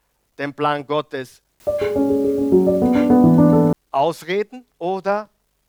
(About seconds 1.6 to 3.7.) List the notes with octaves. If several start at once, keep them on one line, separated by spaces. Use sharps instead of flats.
D5
G#4
C#4
G#4
G#4
C#4
F#3
D5
B3
D4
B3
E3
D4
A4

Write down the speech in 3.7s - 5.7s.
ausreden oder